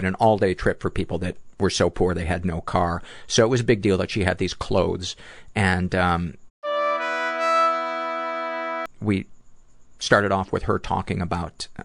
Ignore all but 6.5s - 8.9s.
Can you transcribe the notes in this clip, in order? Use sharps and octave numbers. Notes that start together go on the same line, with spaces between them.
B3 E4 D5
B4
E5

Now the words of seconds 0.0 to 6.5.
an all day trip for people that were so poor they had no car. So it was a big deal that she had these clothes. And um,